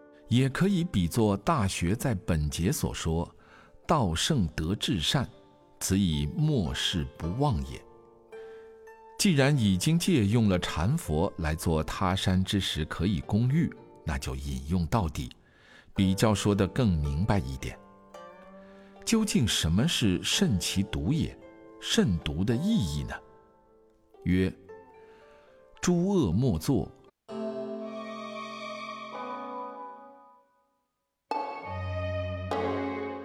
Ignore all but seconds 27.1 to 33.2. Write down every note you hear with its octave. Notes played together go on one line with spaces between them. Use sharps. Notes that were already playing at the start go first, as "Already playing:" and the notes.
A2 C3
D#5 C#6 D6
B3 C#4 B4
C#5 A5
F#2 D#5
A3 C#4 F#4 G#4 C5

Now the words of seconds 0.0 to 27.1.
也可以比作《大学》在本节所说：“道圣德至善，此以末世不忘也。”既然已经借用了禅佛来做他山之石可以攻玉，那就引用到底，比较说得更明白一点。究竟什么是慎其独也？慎独的意义呢？曰：诸恶莫作，